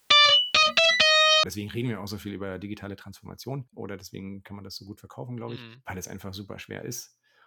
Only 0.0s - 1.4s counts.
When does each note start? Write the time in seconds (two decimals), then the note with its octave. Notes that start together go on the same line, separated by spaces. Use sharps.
0.11 D5
0.56 D#5
0.78 E5
1.01 D#5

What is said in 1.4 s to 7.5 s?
Deswegen reden wir auch so viel über digitale Transformation oder deswegen kann man das so gut verkaufen, glaube ich, mhm. weil es einfach super schwer ist.